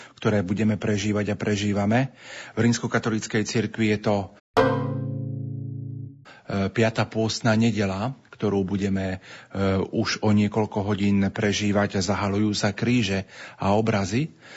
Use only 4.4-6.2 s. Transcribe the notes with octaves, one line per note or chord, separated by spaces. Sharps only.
A2 C#3 C4 B4 C5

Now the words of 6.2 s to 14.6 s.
5. Eh, pôstna nedela, ktorú budeme uh, už o niekoľko hodín prežívať. Zahalujú sa kríže a obrazy.